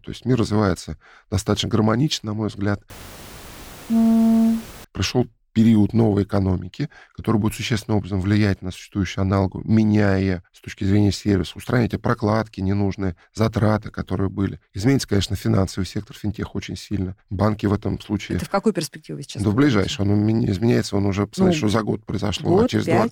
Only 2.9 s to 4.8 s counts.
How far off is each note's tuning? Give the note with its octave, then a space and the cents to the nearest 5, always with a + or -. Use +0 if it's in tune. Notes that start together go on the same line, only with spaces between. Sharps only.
A3 +45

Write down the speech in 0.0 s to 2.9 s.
То есть мир развивается достаточно гармонично, на мой взгляд.